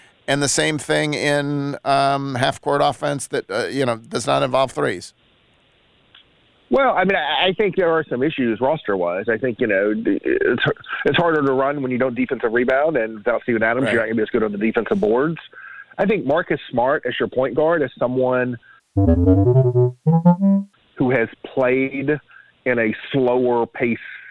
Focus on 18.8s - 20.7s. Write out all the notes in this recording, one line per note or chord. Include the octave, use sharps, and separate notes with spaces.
G2
E2
F2
F#2
G2
B2
C3
B2
B2
D#3
E3
F3
G3